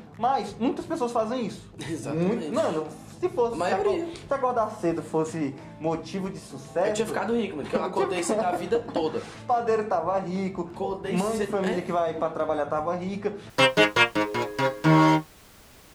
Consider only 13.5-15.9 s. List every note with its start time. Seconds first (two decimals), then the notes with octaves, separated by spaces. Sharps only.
13.58 C3 C4
13.77 G#2 G#3
13.96 A#2 A#3
14.15 G#2
14.34 A#2
14.59 C3
14.84 D#2 D#3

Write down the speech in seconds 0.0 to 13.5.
Mas muitas pessoas fazem isso. Exatamente. Muito- mano, se fosse se se acordar cedo fosse motivo de sucesso. Eu tinha ficado rico, mano, porque eu acordei cedo a vida toda. Padeiro tava rico, Acordei mãe de cedo, família é. que vai pra trabalhar tava rica.